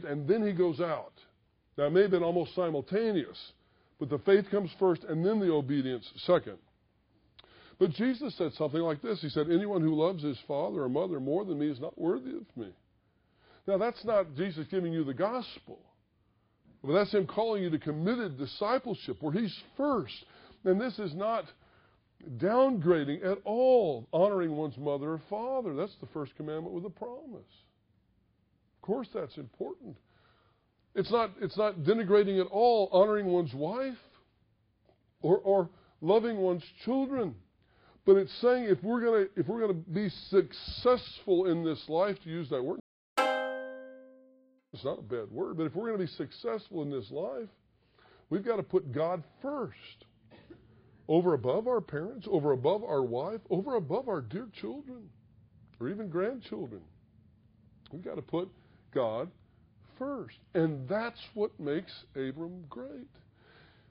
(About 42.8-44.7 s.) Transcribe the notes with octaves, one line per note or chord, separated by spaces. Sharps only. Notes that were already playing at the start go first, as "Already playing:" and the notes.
G#3 C4 C5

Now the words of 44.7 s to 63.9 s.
it's not a bad word, but if we're going to be successful in this life, we've got to put God first. Over above our parents, over above our wife, over above our dear children, or even grandchildren. We've got to put God first. And that's what makes Abram great.